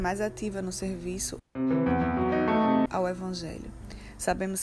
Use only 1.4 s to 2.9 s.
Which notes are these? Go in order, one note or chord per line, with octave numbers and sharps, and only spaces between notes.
C3
E3
E2
E2
F#3
D#4
A3
C3